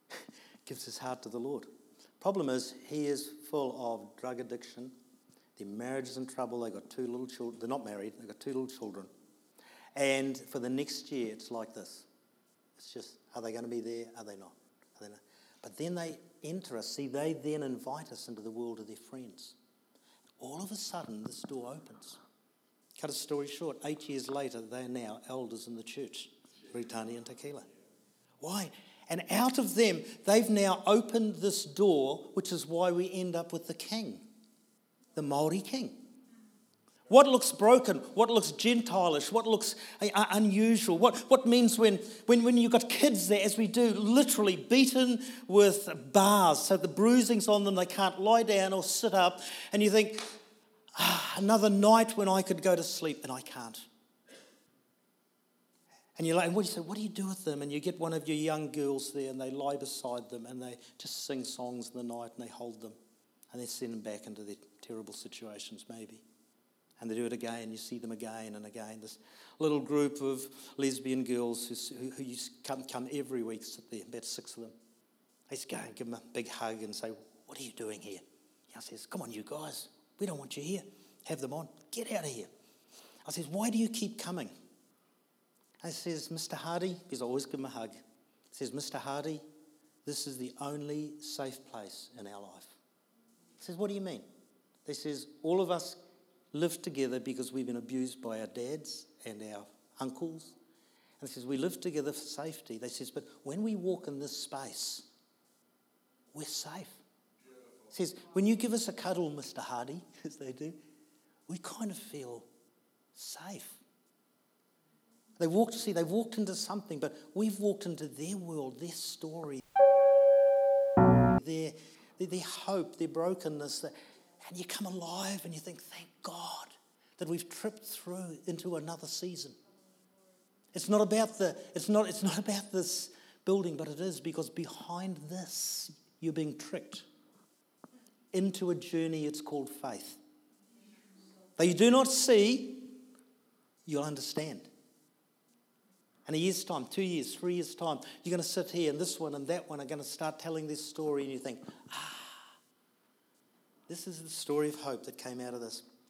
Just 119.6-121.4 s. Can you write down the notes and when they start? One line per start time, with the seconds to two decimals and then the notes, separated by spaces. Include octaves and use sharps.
119.76 C#5 G5
120.97 B1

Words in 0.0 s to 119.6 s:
gives his heart to the Lord. Problem is, he is full of drug addiction, their marriage is in trouble. They've got two little children. They're not married. They've got two little children. And for the next year, it's like this. It's just, are they going to be there? Are they not? Are they not? But then they enter us. See, they then invite us into the world of their friends. All of a sudden, this door opens. Cut a story short, eight years later, they are now elders in the church, Ritani and Tequila. Why? And out of them, they've now opened this door, which is why we end up with the king the Maori king. What looks broken? What looks Gentilish? What looks uh, unusual? What, what means when, when, when you've got kids there, as we do, literally beaten with bars, so the bruising's on them, they can't lie down or sit up, and you think, ah, another night when I could go to sleep, and I can't. And you're like, and what do you say? What do you do with them? And you get one of your young girls there, and they lie beside them, and they just sing songs in the night, and they hold them and they send them back into their terrible situations, maybe. And they do it again, you see them again and again. This little group of lesbian girls who, who, who come, come every week, sit there, about six of them. I just go and give them a big hug and say, What are you doing here? He says, Come on, you guys, we don't want you here. Have them on. Get out of here. I says, Why do you keep coming? I says, Mr. Hardy, I always give him a hug. He says, Mr. Hardy, this is the only safe place in our life. Says, What do you mean? He says, All of us live together because we've been abused by our dads and our uncles. And he says, We live together for safety. They says, But when we walk in this space, we're safe. He says, When you give us a cuddle, Mr. Hardy, as they do, we kind of feel safe. They walked, see, they walked into something, but we've walked into their world, their story,